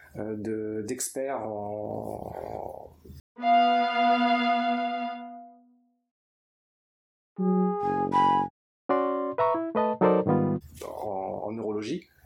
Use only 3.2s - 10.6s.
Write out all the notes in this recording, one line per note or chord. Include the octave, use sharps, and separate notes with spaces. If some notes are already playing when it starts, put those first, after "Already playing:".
B3 F5
F#3 G#4
F#1 G#5
G#5 B5
C#4 F#4 D5 C6
B4 E5 A#5 C#6
E4
A3 B4 D#5 A5
F#3 D#4 A4 A#4 C5 D5
G#2 D#3 G3 B3 F4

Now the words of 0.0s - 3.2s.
d'experts en,